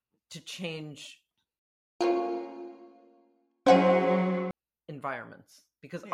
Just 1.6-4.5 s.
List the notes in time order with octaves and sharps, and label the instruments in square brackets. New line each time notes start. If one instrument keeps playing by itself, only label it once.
[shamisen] A3 A#3 C#4 [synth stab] F4
[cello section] F#3 [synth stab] C#4 E4 G#4 [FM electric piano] C5 [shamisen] D#5 F#5 G5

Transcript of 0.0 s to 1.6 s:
to change